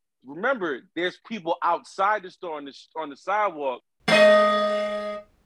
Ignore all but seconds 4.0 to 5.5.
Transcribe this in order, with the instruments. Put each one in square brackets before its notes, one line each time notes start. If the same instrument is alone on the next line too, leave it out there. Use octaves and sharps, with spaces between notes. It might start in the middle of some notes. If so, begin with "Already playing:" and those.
[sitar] G#3 D#5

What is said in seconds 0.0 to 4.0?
remember, there's people outside the store on the on the sidewalk